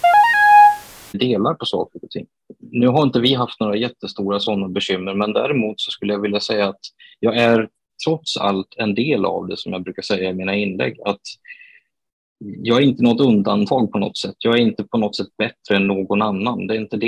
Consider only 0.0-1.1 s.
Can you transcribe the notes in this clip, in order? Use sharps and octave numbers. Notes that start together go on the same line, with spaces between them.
F5
G#5
A#5
G#5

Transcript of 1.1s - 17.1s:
delar på saker och ting. Nu har inte vi haft några jättestora sådana bekymmer, men däremot så skulle jag vilja säga att jag är trots allt en del av det som jag brukar säga i mina inlägg. Att jag är inte något undantag på något sätt. Jag är inte på något sätt bättre än någon annan. Det är inte det